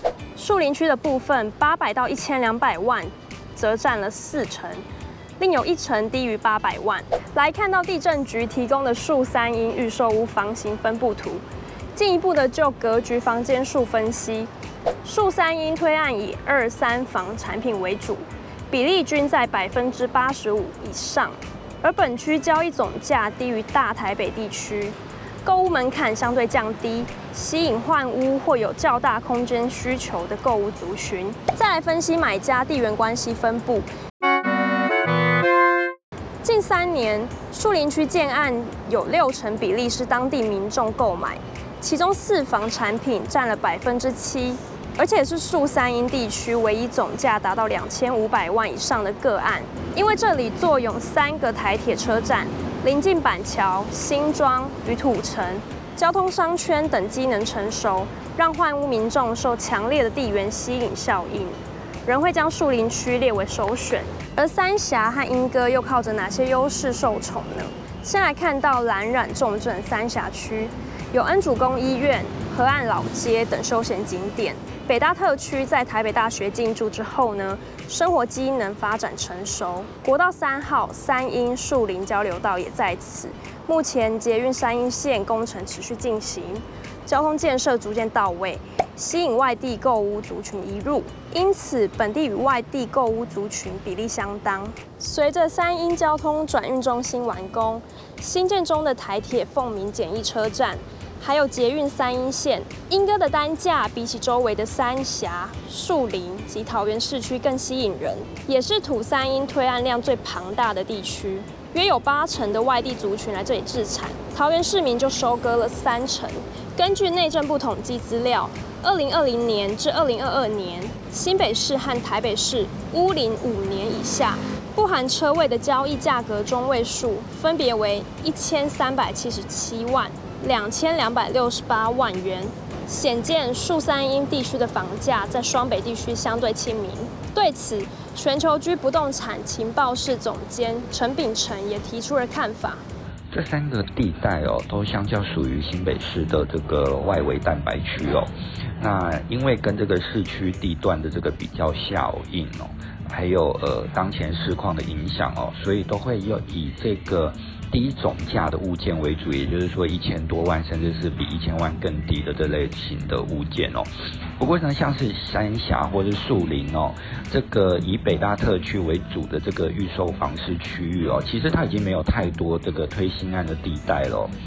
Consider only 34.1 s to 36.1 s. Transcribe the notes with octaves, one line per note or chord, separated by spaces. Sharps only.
C#4 F#4 F#5
A#2 G3 B3 C4 F#4
E4 F4 A4 C#5 F#5
A#2 E3 B3
F4 C5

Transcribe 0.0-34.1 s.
树林区的部分，八百到一千两百万则占了四成，另有一成低于八百万。来看到地震局提供的树三英预售屋房型分布图，进一步的就格局房间数分析。树三英推案以二三房产品为主，比例均在百分之八十五以上，而本区交易总价低于大台北地区，购物门槛相对降低，吸引换屋或有较大空间需求的购物族群。再来分析买家地缘关系分布，